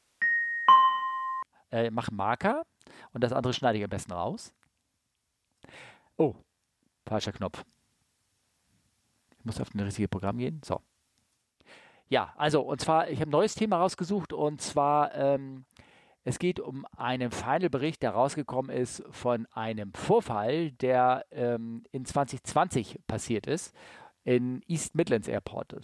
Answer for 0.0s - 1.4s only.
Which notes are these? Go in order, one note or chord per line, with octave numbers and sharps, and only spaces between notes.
A#6
C6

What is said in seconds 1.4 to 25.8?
Äh, mach Marker und das andere schneide ich am besten raus. Oh, falscher Knopf. Ich muss auf das richtige Programm gehen. So. Ja, also und zwar, ich habe ein neues Thema rausgesucht und zwar, ähm, es geht um einen Final-Bericht, der rausgekommen ist von einem Vorfall, der ähm, in 2020 passiert ist in East Midlands Airport.